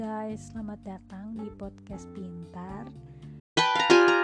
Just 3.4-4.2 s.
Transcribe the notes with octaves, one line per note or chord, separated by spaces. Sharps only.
B4 G5 A5
F5 A#5
F4 G4 D5 G#5
A#5